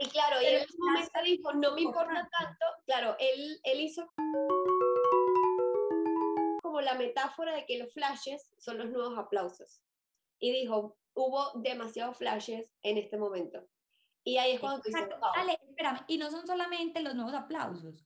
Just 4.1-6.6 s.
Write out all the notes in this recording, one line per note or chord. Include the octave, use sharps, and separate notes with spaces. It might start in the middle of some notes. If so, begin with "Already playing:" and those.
D#4 A5
C#5
F#4 C#6
F#4 C#6
B4
B4
C#6
F#4 B5
F#4
B5
F#4 A5
B4
G#4
E4
E4 A5
B5
G#4 A5
E4 G#5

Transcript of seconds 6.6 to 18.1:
como la metáfora de que los flashes son los nuevos aplausos. Y dijo hubo demasiados flashes en este momento. Y ahí es cuando tú dices, Dale, espérame, y no son solamente los nuevos aplausos.